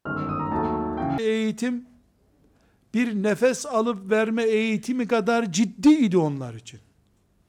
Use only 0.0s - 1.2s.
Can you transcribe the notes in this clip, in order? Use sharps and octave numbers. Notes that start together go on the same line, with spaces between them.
G1 F#2 D#3 G#3 F6
E6
D#6
A#5
D#2 D#3 F#3 A3 A5
C#3 E3 G5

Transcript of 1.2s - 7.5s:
eğitim bir nefes alıp verme eğitimi kadar ciddiydi onlar için.